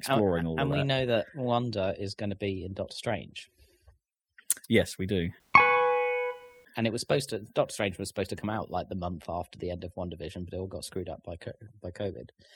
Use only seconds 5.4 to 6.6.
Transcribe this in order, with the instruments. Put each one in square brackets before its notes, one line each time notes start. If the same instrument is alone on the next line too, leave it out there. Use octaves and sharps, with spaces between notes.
[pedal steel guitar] B4 G#5 C#6